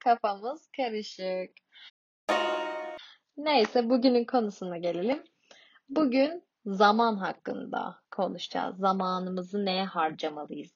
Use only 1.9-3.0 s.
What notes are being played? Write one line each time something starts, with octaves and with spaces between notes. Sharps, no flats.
D#4 F4 F#4 D#5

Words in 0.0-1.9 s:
Kafamız karışık.